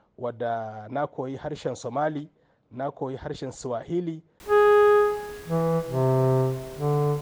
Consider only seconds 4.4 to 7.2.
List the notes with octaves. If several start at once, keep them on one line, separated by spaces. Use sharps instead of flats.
G#4
E3
C3
D3